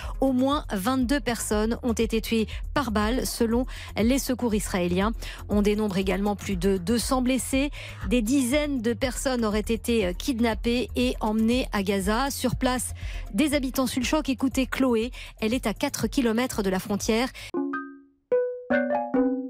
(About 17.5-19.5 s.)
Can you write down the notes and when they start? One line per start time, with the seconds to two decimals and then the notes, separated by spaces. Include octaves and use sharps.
17.54 C#4 F4
17.73 D#6 G6
18.32 B4
18.70 B3 C#5 D5 F#6 G6 C7
18.90 D5 F5 G#5
19.14 C4 C#4 B4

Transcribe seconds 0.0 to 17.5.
Au moins 22 personnes ont été tuées par balle, selon les secours israéliens. On dénombre également plus de 200 blessés des dizaines de personnes auraient été kidnappées et emmenées à Gaza. Sur place, des habitants sur le Chloé, elle est à 4 km de la frontière